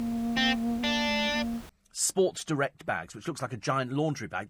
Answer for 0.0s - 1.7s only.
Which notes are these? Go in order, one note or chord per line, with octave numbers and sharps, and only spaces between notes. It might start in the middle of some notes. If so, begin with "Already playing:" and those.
Already playing: A#3
C4
B3
A#3 D4
A3
A#3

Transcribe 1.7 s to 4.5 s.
Sports Direct bags, which looks like a giant laundry bag.